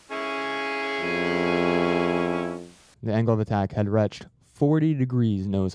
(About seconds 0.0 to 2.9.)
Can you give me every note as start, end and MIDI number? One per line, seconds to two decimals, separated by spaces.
0.12 2.57 61
0.12 2.57 64
0.12 2.57 68
1.01 2.73 41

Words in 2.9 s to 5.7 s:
the angle of attack, had reached forty degrees nose